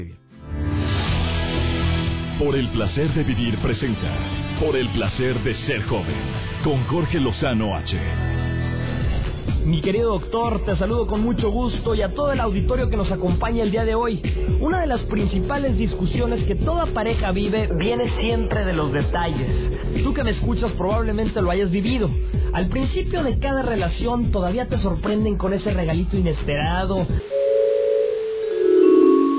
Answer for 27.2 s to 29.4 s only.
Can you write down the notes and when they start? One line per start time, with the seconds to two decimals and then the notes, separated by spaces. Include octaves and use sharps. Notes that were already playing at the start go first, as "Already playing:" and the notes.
Already playing: G#4
27.30 C#5
27.38 B4
27.45 A4
27.58 B4
27.85 A4
27.97 A4
28.43 G#4
28.51 F#4
28.63 E4
28.77 D#4
28.83 C#4
28.91 D#4
29.03 C#4